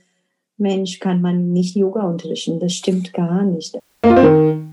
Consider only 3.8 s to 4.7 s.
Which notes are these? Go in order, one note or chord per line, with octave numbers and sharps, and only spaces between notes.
A#3
F4
C4
D#3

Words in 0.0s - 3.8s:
Mensch kann man nicht Yoga unterrichten. Das stimmt gar nicht.